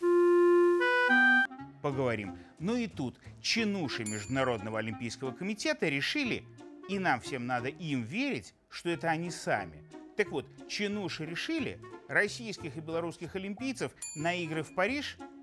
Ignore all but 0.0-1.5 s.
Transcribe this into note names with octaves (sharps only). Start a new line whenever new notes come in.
F4
B4
B3 G5